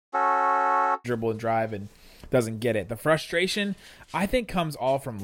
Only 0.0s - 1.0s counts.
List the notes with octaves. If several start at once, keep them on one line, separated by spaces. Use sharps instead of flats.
C#4 F#4 A4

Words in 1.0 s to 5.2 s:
dribble and drive and doesn't get it. The frustration, I think, comes all from